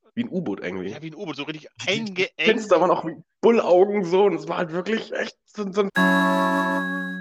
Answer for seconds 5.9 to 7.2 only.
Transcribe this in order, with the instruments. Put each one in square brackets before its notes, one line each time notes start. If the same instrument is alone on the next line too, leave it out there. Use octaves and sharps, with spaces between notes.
[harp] F#3 [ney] C#4 [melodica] E4 C#5 A5 [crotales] G#6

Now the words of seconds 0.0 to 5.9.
Wie ein U-Boot irgendwie. Ja, wie ein U-Boot, so richtig eingeengt. Fenster waren auch wie Bullaugen so und es war halt wirklich echt so, so, ein